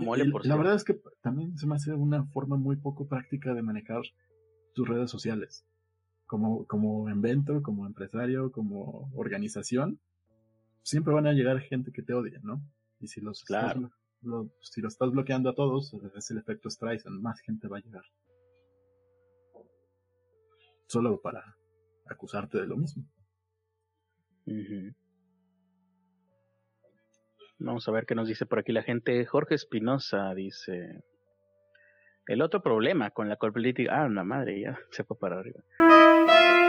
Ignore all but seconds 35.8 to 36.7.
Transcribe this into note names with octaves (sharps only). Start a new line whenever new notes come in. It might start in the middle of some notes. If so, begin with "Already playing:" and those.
Already playing: E4
D#5
F4 E5